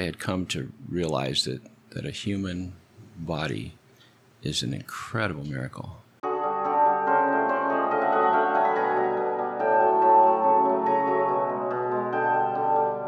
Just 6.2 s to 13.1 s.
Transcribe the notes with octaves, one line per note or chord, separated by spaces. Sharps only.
D3 F#4 G#4
G3
D3 G4 A4
G3
C#3 A#4 C5
F3 A3
C#3 C5 D5
F3 A3 C#5 D#5
D3 D#5 F5
E5 F#5
F#3 A3 E5 F#5
E5 F#5
D3 F5 G5
F#3 A3 F#5 G#5
B5
B2 G#5 A#5
G3
B2
G3
A2 G5 A5
F#3 A3
A2 A5 B5
F#3 A3
C#3
F#3 A3
C#3 G#5 A#5
F#3 A3
B2
G#3
B2
G#3
D3 G5 A5
G3
D3
G3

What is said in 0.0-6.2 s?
had come to realize that, that a human body is an incredible miracle.